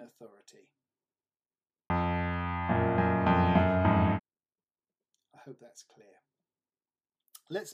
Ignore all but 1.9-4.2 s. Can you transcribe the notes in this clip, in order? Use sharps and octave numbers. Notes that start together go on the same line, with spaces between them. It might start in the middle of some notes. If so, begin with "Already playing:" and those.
Already playing: F2
F#2 A#2
F#2
F2
F#2
F2 G#2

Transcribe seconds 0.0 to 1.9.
authority.